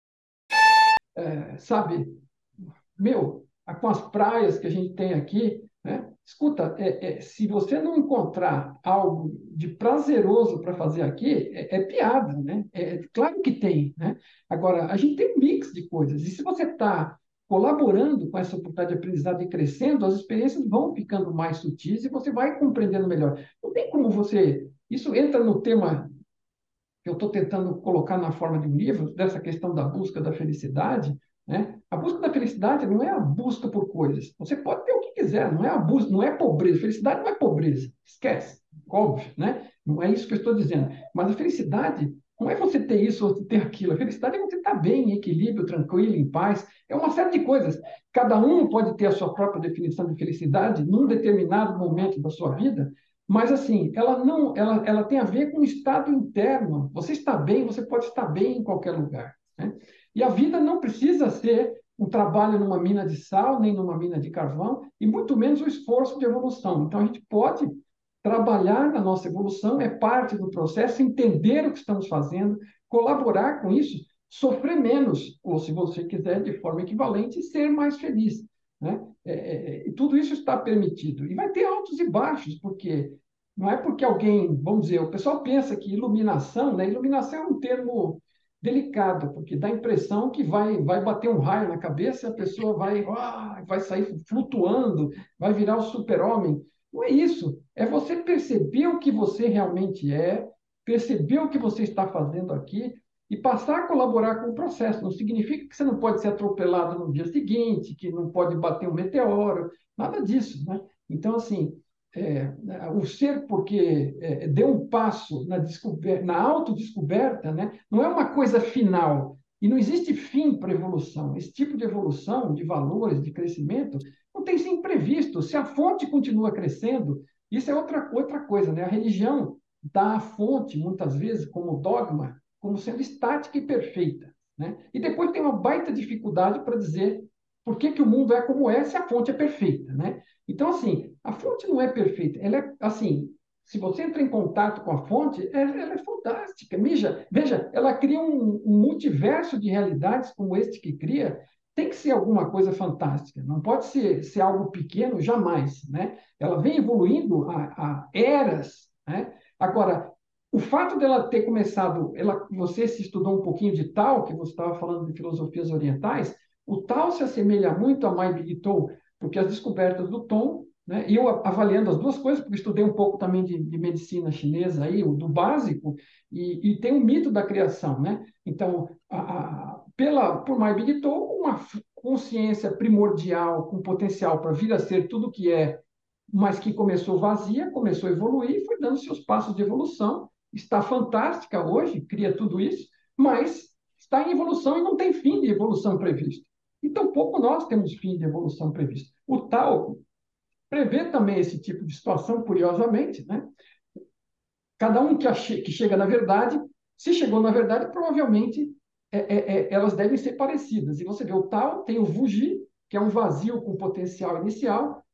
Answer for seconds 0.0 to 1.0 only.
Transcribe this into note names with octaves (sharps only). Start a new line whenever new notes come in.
A5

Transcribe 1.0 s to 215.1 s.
é, sabe? Meu, com as praias que a gente tem aqui, né? Escuta, é, é, se você não encontrar algo de prazeroso para fazer aqui, é, é, piada, né? É, claro que tem, né? Agora, a gente tem um mix de coisas. E se você está colaborando com essa oportunidade de aprendizado e crescendo, as experiências vão ficando mais sutis e você vai compreendendo melhor. Não tem como você... Isso entra no tema que eu estou tentando colocar na forma de um livro, dessa questão da busca da felicidade, né? A busca da felicidade não é a busca por coisas. Você pode ter o que quiser, não é abuso, não é pobreza. Felicidade não é pobreza. Esquece, óbvio, né? Não é isso que eu estou dizendo. Mas a felicidade não é você ter isso ou ter aquilo. A felicidade é você estar bem, em equilíbrio, tranquilo, em paz. É uma série de coisas. Cada um pode ter a sua própria definição de felicidade num determinado momento da sua vida, mas assim, ela não, ela, ela tem a ver com o estado interno. Você está bem, você pode estar bem em qualquer lugar. Né? E a vida não precisa ser um trabalho numa mina de sal, nem numa mina de carvão, e muito menos o esforço de evolução. Então, a gente pode trabalhar na nossa evolução, é parte do processo, entender o que estamos fazendo, colaborar com isso, sofrer menos, ou se você quiser, de forma equivalente, ser mais feliz. Né? É, é, e tudo isso está permitido. E vai ter altos e baixos, porque não é porque alguém, vamos dizer, o pessoal pensa que iluminação, né? Iluminação é um termo delicado, porque dá a impressão que vai, vai bater um raio na cabeça a pessoa vai, ah, vai sair flutuando, vai virar o super-homem. Não é isso. É você perceber o que você realmente é, perceber o que você está fazendo aqui e passar a colaborar com o processo. Não significa que você não pode ser atropelado no dia seguinte, que não pode bater um meteoro, nada disso. Né? Então, assim, é, o ser porque é, deu um passo na, na autodescoberta, né, não é uma coisa final. E não existe fim para evolução. Esse tipo de evolução, de valores, de crescimento, não tem sim previsto. Se a fonte continua crescendo, isso é outra, outra coisa. Né? A religião dá a fonte, muitas vezes, como dogma, como sendo estática e perfeita. Né? E depois tem uma baita dificuldade para dizer por que, que o mundo é como é se a fonte é perfeita. Né? Então, assim, a fonte não é perfeita. Ela é, assim, se você entra em contato com a fonte, é, ela é fantástica. Veja, veja ela cria um, um, multiverso de realidades como este que cria. Tem que ser alguma coisa fantástica, não pode ser, ser algo pequeno, jamais. Né? Ela vem evoluindo a, a eras. Né? Agora, o fato dela ter começado, ela, você se estudou um pouquinho de Tao, que você estava falando de filosofias orientais, o Tao se assemelha muito a Mai Bigtou, porque as descobertas do Tom né? E eu avaliando as duas coisas, porque estudei um pouco também de, de medicina chinesa, aí, do básico, e, e, tem o mito da criação. Né? Então, a, a, pela, por Mai Bigtou, uma consciência primordial, com potencial para vir a ser tudo que é, mas que começou vazia, começou a evoluir e foi dando seus passos de evolução. Está fantástica hoje, cria tudo isso, mas está em evolução e não tem fim de evolução previsto. E tampouco nós temos fim de evolução previsto. O tal prevê também esse tipo de situação, curiosamente, né? Cada um que, que chega na verdade Se chegou na verdade, provavelmente é, é, é, elas devem ser parecidas. E você vê o tal, tem o Vuji, que é um vazio com potencial inicial,